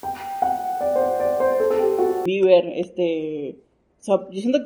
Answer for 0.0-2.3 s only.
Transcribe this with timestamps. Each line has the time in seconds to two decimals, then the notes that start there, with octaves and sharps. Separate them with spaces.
0.03 G5
0.42 F#5
0.81 D5
0.96 C5
1.01 D5
1.20 D5
1.40 C5
1.60 A4
1.70 A4
1.79 G4
1.98 F#4